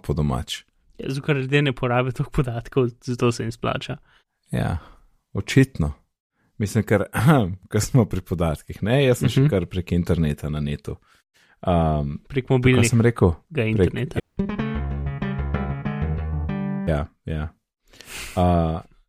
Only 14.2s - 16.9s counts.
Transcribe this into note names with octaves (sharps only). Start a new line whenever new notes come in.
G3
G#3
C#3 A3
C#2
C#2
C#3
C#3 G3
C#2
C#2 G3
C#3
D3 G#3
D#2
D#2
D3
D3 G3